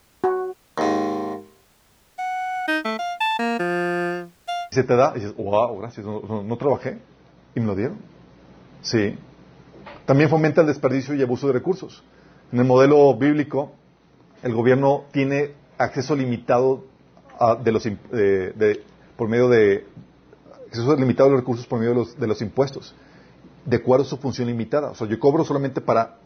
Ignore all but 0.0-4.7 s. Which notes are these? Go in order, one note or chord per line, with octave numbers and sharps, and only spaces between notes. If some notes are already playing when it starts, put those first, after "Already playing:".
F#4
D#2 G#2
F#5
D#4
A3
F5
A5
A#3
F3
F5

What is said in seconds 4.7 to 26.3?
se te da, dices, wow, gracias, no, trabajé y me lo dieron. Sí. También fomenta el desperdicio y abuso de recursos. En el modelo bíblico, el gobierno tiene acceso limitado de los, por medio de, es limitado los recursos por medio de los, de los impuestos, de acuerdo a su función limitada. O sea, yo cobro solamente para